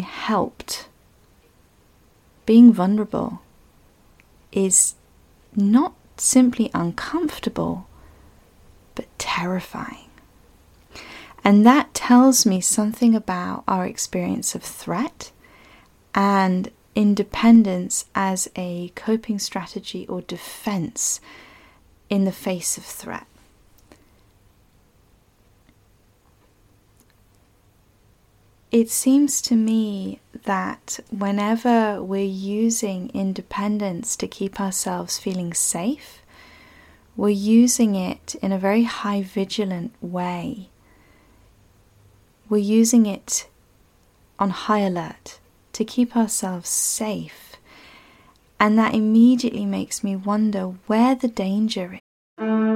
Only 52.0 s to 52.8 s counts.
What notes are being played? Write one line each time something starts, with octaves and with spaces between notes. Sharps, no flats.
A3